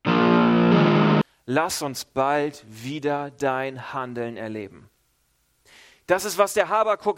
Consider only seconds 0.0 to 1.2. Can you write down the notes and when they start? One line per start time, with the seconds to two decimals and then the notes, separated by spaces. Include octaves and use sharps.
0.06 A#2 F3 A#3
0.71 D#3 G#3 F4 G#4